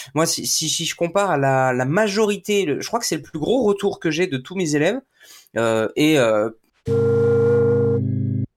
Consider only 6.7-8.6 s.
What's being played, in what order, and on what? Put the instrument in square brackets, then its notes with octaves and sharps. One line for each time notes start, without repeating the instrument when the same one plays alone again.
[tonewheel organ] G#2 C3 [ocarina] A#4